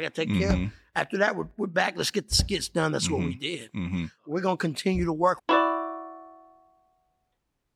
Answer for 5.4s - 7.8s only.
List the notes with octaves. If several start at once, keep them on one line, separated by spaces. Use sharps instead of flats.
E4 F#4 D5